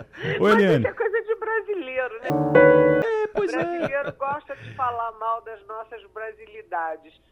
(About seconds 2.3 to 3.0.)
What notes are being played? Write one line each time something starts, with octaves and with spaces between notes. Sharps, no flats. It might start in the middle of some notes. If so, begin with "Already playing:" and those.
Already playing: D#2 D3 C#5
D#2 B4 C#5